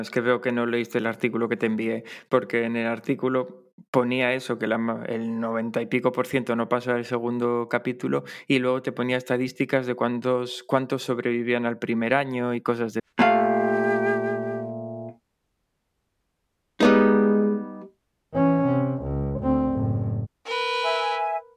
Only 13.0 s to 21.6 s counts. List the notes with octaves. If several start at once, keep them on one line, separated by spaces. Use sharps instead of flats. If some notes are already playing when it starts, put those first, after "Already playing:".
A#2 A3 G4 F5
G3 G#3 B3 D#4
E3 C#4
C3
C#2
D2 C4
F#1 A2
A#4 B4
E5 G#5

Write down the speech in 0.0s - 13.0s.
es que veo que no leíste el artículo que te envié, porque en el artículo ponía eso, que el 90 y pico por ciento no pasa al segundo capítulo, y luego te ponía estadísticas de cuántos, cuántos sobrevivían al primer año y cosas de